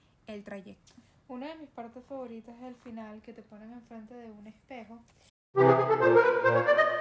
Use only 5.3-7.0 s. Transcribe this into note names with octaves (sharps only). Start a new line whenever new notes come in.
C3 E3 G4
G#4
G#4
A4
A#2 C5
A#4
B4
A#2 C5
C#5
D5
D#5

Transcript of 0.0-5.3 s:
el trayecto. Una de mis partes favoritas es el final que te ponen enfrente de un espejo